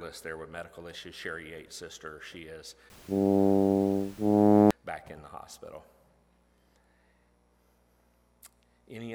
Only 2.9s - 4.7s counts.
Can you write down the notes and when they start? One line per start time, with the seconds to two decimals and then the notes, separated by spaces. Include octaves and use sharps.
3.11 G2
4.20 G#2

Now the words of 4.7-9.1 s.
back in the hospital. Any